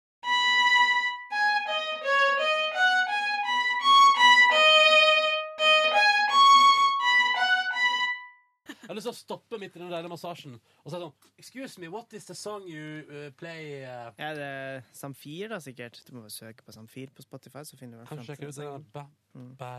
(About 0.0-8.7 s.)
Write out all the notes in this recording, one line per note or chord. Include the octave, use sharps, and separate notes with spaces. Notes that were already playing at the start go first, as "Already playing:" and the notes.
B5
G#5
D#5
C#5
D#5
F#5
G#5
B5
C#6
B5
D#5
D#5
G#5
C#6
B5
F#5
B5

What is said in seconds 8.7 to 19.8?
jeg har lyst til å stoppe midt i den deilige massasjen og si sånn Excuse me, what is the song you uh, play uh, Er det Samfir, da, sikkert? Du må bare søke på Samfir på Spotify, så finner du den. Kan du frem sjekke ut det? Ba, ba,